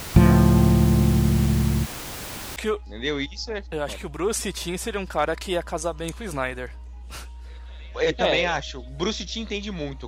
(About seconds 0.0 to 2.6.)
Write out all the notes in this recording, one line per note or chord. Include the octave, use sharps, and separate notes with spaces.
C#2 A2 F3